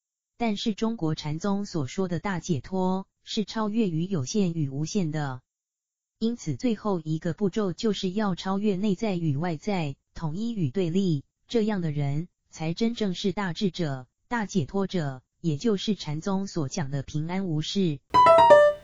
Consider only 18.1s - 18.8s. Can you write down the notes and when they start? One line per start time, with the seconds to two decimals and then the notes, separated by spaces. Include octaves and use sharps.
18.14 B5
18.26 E5
18.38 A#5
18.50 D5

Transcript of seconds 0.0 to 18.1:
但是中国禅宗所说的大解脱，是超越于有限与无限的。因此，最后一个步骤就是要超越内在与外在。统一与对立，这样的人才真正是大智者、大解脱者，也就是禅宗所讲的平安无事。